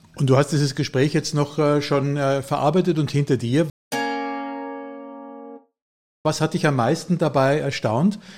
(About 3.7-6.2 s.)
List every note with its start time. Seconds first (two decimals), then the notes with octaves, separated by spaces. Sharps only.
3.92 A#3 C#4 A#4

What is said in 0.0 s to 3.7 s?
Und du hast dieses Gespräch jetzt noch äh, schon äh, verarbeitet und hinter dir.